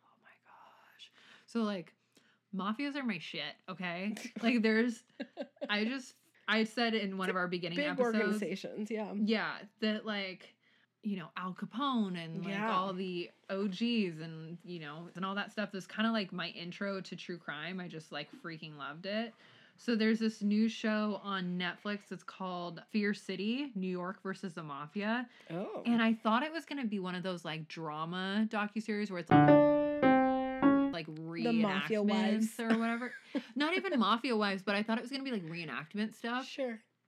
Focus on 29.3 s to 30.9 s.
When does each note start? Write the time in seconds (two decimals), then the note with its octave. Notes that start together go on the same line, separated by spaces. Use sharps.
29.31 D3
29.48 D4
30.03 C4
30.62 C#4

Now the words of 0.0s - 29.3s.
Oh my gosh. So like mafias are my shit, okay? like there's I just I said in one of our beginning Big episodes organizations, yeah. yeah, that like you know, Al Capone and like Yeah. all the OGs and you know, and all that stuff was kind of like my intro to true crime. I just like freaking loved it. So there's this new show on Netflix It's called Fear City, New York versus the Mafia. Oh. And I thought it was gonna be one of those like drama docuseries where it's